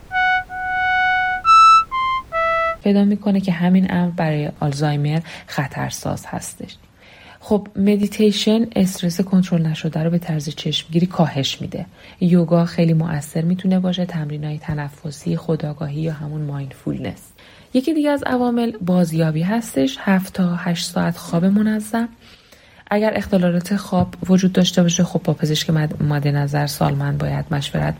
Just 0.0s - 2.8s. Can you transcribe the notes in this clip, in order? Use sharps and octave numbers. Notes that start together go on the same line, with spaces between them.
F#5
F#5
E6
C6
E5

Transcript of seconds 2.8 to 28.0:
پیدا می‌کنه که همین امر برای آلزایمر خطرساز هستش. خب مدیتیشن استرس کنترل نشده رو به طرز چشمگیری کاهش میده. یوگا خیلی مؤثر می‌تونه باشه تمرین های تنفسی خودآگاهی یا همون mindfulness یکی دیگه از عوامل بازیابی هستش 7 تا 8 ساعت خواب منظم. اگر اختلالات خواب وجود داشته باشه خب با پزشک مد نظر سالمند باید مشورت